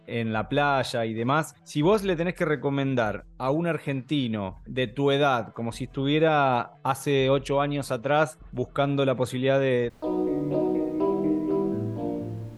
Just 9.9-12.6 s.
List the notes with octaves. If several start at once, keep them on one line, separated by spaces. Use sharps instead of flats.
F#3 B3 D#4
D3
F#3 B3 D#4
D#3
G3 B3 E4
D#3
G3 B3 E4
A2
F3 A#3 D4
A2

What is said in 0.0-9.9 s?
en la playa y demás. Si vos le tenés que recomendar a un argentino de tu edad, como si estuviera hace ocho años atrás buscando la posibilidad de,